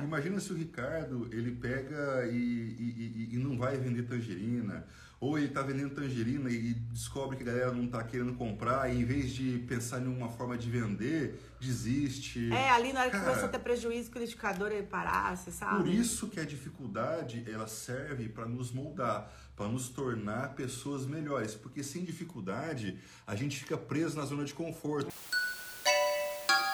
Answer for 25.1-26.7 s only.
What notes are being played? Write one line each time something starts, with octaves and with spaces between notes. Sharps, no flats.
F#6
D5 F#5 B5 B6 C#7 E7
G5 C#6 D#6 F6 G#6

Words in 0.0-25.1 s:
Imagina se o Ricardo ele pega e, e, e, e não vai vender tangerina ou ele está vendendo tangerina e descobre que a galera não está querendo comprar e em vez de pensar em uma forma de vender, desiste. É, ali na hora Cara, que começou a ter prejuízo o liquidificador ele parasse, sabe? Por isso que a dificuldade ela serve para nos moldar, para nos tornar pessoas melhores, porque sem dificuldade a gente fica preso na zona de conforto.